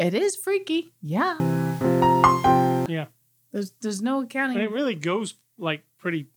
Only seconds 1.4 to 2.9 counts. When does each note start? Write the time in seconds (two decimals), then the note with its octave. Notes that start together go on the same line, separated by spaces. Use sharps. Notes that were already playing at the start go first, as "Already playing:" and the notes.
Already playing: C3 E3
1.81 C3 F3
2.02 A#5
2.24 C6
2.44 C3 F3 G5